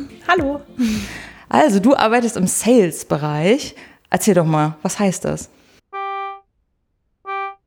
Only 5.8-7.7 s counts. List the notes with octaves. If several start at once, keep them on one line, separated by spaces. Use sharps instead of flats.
G4
G4